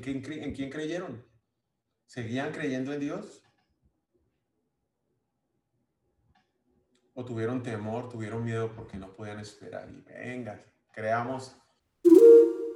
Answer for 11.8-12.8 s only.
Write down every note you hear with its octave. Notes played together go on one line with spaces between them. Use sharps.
F4
E4
F#4
A#4